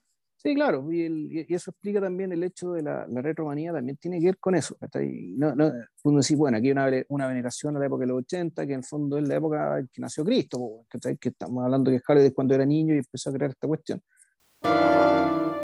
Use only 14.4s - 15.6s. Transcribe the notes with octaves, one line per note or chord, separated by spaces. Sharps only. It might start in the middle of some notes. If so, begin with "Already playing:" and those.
F#2 D#3 E3 D4 D5 F5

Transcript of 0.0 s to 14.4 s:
Sí, claro, y, eso explica también el hecho de la, la, retromanía, también tiene que ver con eso. No, no, uno dice, bueno, aquí hay una, una, veneración a la época de los 80, que en el fondo es la época en que nació Cristo, que estamos hablando que Harley de cuando era niño y empezó a crear esta cuestión.